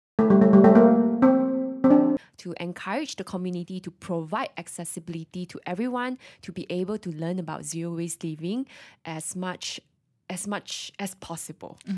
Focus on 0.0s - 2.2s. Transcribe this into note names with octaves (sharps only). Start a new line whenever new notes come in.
A3
G3
A3
G3
A3
A#3
C4
C4
D4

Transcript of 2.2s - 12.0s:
to encourage the community to provide accessibility to everyone to be able to learn about zero waste living as much as much as possible.